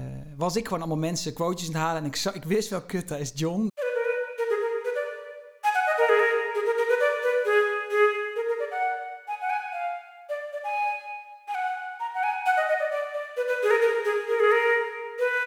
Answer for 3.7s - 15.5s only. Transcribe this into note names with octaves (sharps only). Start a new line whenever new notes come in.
D5
B4
A#4
B4
A#4
G#4
A#4
B4
D5
G#5
F#5
D#5
A#4
G#4
A#4
G#4
A#4
A#4
B4
D5
B4
G#4
G#4
A#4
A#4
D5
F#5
G#5
F#5
G#5
F5
D5
D5
G#5
G#5
F#5
A#5
F#5
G#5
F#5
D#5
D#5
D5
D5
D5
B4
B4
G#4
A#4
A#4
G#4
A#4
G#4
A#4
B4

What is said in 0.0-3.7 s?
was ik gewoon allemaal mensen quotejes aan het halen. En ik, ik wist wel, kut, dat is John.